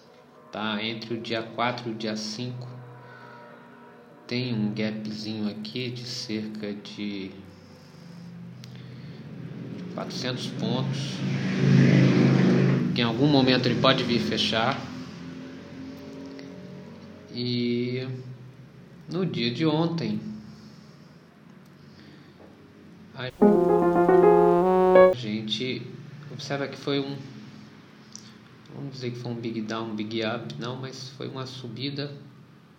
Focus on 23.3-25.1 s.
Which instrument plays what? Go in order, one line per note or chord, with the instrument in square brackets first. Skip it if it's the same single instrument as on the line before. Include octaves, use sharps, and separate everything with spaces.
[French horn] F3 [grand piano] G#3
[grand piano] F#4
G#4
F4
F4
F#4
G#4
[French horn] F#3
[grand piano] C#5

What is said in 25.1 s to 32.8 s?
gente observa que foi um, vamos dizer que foi um big down, um big up, não, mas foi uma subida.